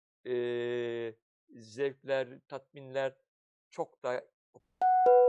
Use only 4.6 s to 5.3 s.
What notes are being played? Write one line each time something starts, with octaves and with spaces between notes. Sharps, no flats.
F#5
B4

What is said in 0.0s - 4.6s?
eee, zevkler, tatminler çok da o